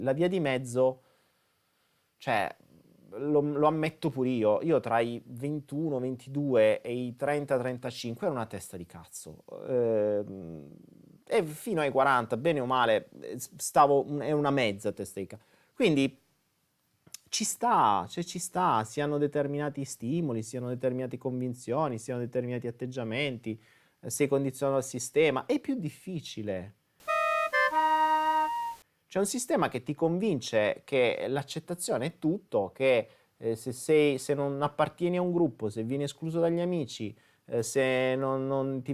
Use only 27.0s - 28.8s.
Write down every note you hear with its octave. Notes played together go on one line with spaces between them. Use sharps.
D#5 E5 D#6
C5 D5 C6
D#4 A#5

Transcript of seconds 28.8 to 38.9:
C'è un sistema che ti convince che l'accettazione è tutto, che eh, se, sei, se, non appartieni a un gruppo, se vieni escluso dagli amici, eh, se non, non, ti